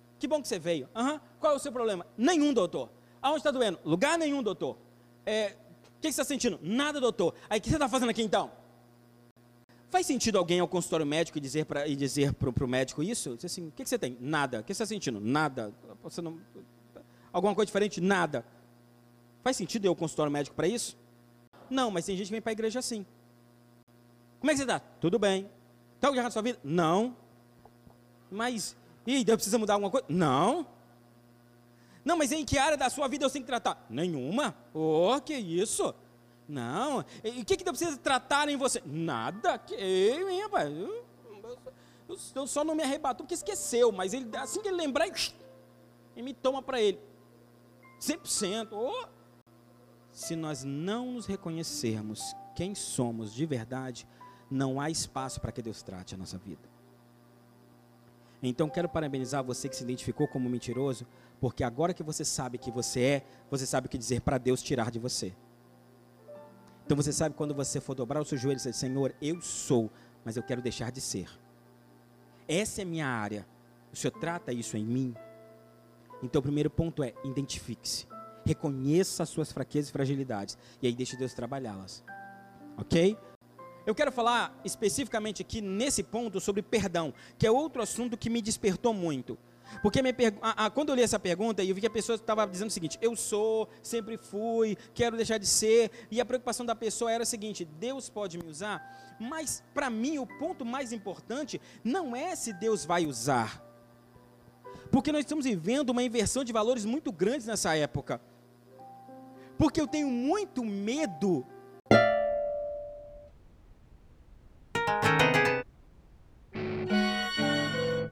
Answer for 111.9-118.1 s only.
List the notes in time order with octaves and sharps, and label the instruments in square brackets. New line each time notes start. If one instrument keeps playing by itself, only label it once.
[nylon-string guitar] D5 E5 F5
[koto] A#4
G#3
D#3 C#4 D#4 A4 A#4
C3 B3 D4 D#5 F#5 A#5
G4 G#4 F#5
B3 A5
[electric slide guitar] G#2 D#3 A3 [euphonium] F#4
[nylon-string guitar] G#3 [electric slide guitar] A#4 F#5 [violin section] C#6 F#6 A#6
[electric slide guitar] A2 D#3 [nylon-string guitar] A3 G5 [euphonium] D4
[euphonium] B4 [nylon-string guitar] C5